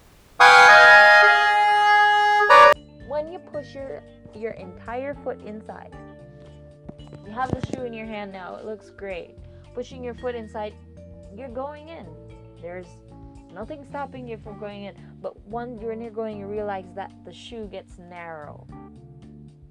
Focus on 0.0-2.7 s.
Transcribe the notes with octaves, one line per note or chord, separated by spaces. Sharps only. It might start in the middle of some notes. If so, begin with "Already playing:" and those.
B4 F5 G5 G#5 C#6 D#6
D#5 F5 G#5
G#4
B4 C#5 D5 A#5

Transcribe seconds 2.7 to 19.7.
When you push your your entire foot inside, you have the shoe in your hand now. It looks great. Pushing your foot inside, you're going in. There's nothing stopping you from going in. But when you're you're going, you realize that the shoe gets narrow.